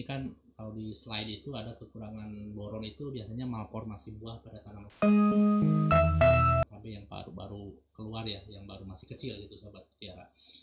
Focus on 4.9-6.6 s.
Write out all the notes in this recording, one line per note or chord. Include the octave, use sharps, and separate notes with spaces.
G#3 D#5 D#6
G#3
D#3
E2 E5 E6
B2 E5 E6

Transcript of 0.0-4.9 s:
kan kalau di slide itu ada kekurangan boron itu biasanya malformasi buah pada tanaman